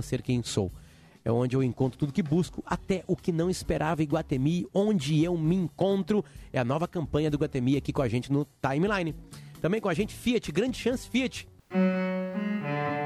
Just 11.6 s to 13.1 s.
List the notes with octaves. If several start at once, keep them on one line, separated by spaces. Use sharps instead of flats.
F#3
G#3
D3